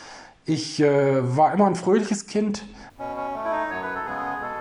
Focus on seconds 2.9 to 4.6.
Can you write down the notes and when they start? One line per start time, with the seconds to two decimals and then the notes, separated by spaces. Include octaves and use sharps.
2.99 B2 C#4
3.17 C#4
3.34 A3
3.45 E4
3.52 D#4
3.70 F#2 C#5
3.83 B4
3.95 A4
4.06 C#3 G#3 B3 G#4
4.41 B2 A4